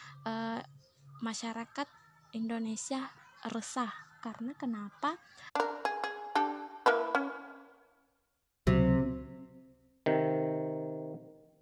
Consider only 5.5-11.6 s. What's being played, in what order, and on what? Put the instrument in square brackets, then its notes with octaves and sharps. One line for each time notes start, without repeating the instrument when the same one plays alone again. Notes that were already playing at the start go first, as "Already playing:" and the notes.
[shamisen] D4 A#4
G#4
G#4
D4 G4 A4
A#3 E4 B4
C#4
[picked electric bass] C#2 F#3 [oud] C3
[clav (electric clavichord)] C3 D#3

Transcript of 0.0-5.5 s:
uh, masyarakat Indonesia resah. Karena kenapa?